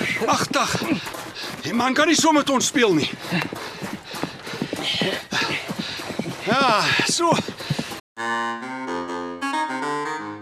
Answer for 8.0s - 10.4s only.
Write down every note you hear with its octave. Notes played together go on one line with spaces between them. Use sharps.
A#2
C3
F2
F2
C#4
D#4
C3
D3
D#3
G#2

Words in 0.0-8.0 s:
ag, dag. Die man kan nie so met ons speel nie. Ja, so.